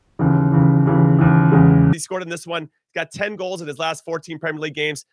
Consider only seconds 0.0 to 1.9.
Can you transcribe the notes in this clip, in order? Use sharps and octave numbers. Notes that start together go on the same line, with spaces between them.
D#2 C#3 E3
D#2 C#3 E3
D#2 C#3 E3
D#2 C#3 E3
E2 C#3 G#3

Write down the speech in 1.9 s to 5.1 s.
He scored in this one. He's got 10 goals in his last 14 Premier League games.